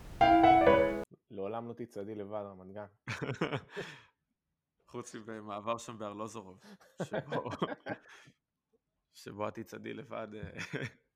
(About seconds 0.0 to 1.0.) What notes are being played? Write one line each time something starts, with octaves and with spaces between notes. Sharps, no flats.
E4 F5 G5
E5 F#5
D5
G#3 B4 C#5